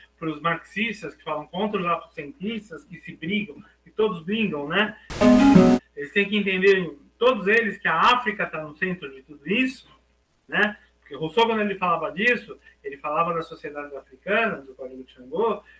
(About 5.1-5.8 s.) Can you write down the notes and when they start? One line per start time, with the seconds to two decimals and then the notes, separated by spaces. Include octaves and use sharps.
5.21 G#3 B3
5.39 C#4
5.55 F#3 B3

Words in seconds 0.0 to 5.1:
Para os marxistas que falam contra os afrocentristas, que se brigam, que todos brigam, né?